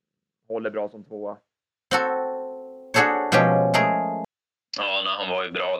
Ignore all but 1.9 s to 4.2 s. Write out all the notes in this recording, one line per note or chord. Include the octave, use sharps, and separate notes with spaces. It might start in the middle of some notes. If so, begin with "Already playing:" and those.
C4 F#4 A4
D4 F#4 G#4 A4 C5 C#5
B2 F3 G#3 C#4 G4
G#3 A3 G#4 A#4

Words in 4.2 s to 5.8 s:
Ja, nej, han var ju bra.